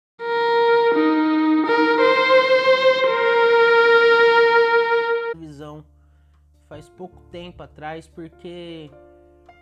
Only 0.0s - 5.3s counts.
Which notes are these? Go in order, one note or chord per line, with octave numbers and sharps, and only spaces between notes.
A#4
D#4
A#4
C5
A#4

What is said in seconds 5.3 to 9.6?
visão faz pouco tempo atrás, porque